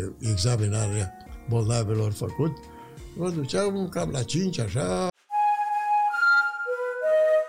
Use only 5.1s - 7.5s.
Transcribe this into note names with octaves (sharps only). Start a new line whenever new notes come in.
G#5
G#5
F6
B4
D#5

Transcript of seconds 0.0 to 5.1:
examinarea bolnavilor făcut. Mă duceam cam la 5, așa,